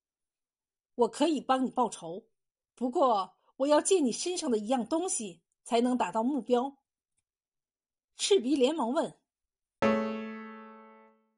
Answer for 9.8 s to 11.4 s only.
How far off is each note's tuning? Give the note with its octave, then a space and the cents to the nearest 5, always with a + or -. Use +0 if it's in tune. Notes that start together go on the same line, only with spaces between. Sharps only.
A3 +0 G#4 +0 C#5 +0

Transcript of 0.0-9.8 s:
：“我可以帮你报仇，不过我要借你身上的一样东西，才能达到目标。”赤鼻连忙问